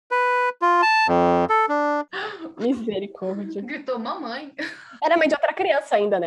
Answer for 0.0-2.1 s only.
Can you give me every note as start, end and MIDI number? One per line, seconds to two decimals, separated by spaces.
0.11 0.49 71
0.62 0.81 65
0.82 1.07 81
1.08 1.45 41
1.49 1.66 69
1.69 2.01 62